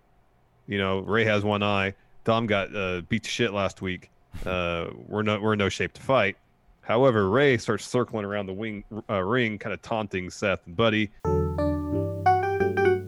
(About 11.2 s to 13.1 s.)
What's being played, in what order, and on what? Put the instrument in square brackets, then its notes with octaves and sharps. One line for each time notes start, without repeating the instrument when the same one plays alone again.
[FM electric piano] E2 D3 F#3 A4
D4 D5
G2 E3 G3
F#4 F#5
G4 G5
G2 F#3 A3 G4 G5
G4 G5
F#4 F#5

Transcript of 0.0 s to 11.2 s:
You know, Rey has one eye. Dom got uh, beat to shit last week. Uh, we're no we're in no shape to fight. However, Rey starts circling around the wing uh, ring, kind of taunting Seth and Buddy,